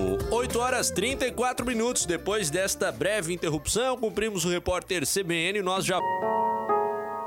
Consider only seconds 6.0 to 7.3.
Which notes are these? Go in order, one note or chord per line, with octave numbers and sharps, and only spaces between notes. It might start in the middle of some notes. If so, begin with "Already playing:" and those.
Already playing: F#3 A#5
A3
G#4